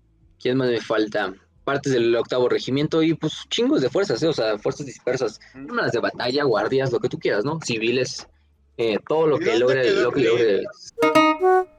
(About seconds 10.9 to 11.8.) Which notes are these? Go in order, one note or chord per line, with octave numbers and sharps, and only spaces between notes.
D#4 A#4
D#4
F#4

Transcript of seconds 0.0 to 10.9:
¿quién más me falta? Partes del octavo regimiento y pues chingos de fuerzas, ¿eh? o sea, fuerzas dispersas, hermanas de batalla, guardias, lo que tú quieras, ¿no? Civiles, eh, todo lo que logre, lo que logre